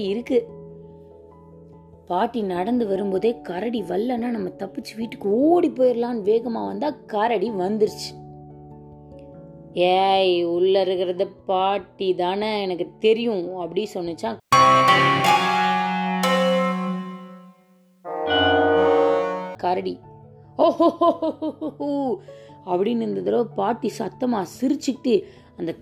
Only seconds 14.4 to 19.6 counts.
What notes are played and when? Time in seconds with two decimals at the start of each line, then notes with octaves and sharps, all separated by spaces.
14.52 C3 C4 E4 C#6
14.88 C#3 F3 G4 C#5 D5
15.24 F#3 F5 G#5 D6
16.23 C4
18.05 D#3 F3
18.27 F#2 D4 F#5
18.74 F#3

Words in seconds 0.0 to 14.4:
இருக்கு. பாட்டி நடந்து வரும்போதே கரடி வரலன்னா நம்ம தப்பிச்சு வீட்டுக்கு ஓடி போயிடலான்னு வேகமா வந்தா கரடி வந்துருச்சு. ஏய் உள்ள இருக்கிறத பாட்டி தானே எனக்கு தெரியும் அப்படி சொன்னிச்சான்